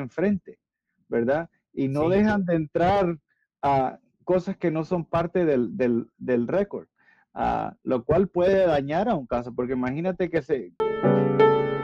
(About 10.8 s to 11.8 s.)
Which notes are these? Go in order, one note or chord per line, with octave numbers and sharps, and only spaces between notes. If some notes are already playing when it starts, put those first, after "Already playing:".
Already playing: A4
C#3 G3 B3
A4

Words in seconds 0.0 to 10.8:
enfrente, ¿verdad? Y no dejan de entrar a cosas que no son parte del, del, récord, ah, lo cual puede dañar a un caso, porque imagínate que, se,